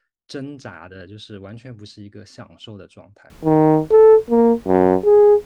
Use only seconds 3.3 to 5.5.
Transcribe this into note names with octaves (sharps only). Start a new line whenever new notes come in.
D#3
A4
A#3
F#2
G#4